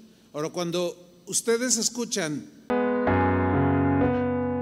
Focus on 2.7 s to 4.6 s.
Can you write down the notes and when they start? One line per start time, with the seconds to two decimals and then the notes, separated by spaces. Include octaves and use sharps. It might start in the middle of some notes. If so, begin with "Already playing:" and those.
Already playing: G#3 B3
3.07 F#2 G#5
3.53 C#3
4.01 B3